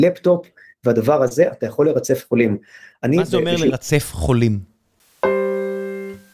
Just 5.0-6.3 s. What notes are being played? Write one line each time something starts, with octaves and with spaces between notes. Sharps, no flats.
G3 C5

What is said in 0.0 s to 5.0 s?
לפטופ, והדבר הזה אתה יכול לרצף חולים. מה זה אומר לרצף חולים?